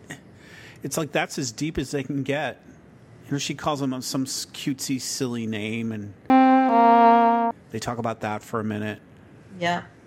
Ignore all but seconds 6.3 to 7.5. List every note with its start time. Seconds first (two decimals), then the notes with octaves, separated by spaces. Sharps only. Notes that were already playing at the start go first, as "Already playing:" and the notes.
Already playing: C4
6.72 A#3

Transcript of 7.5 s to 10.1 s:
they talk about that for a minute. Yeah,